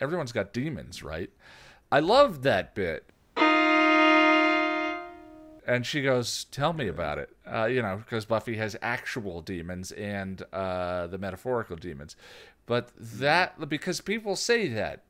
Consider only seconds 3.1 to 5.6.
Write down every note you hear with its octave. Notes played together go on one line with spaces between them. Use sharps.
D#4 F4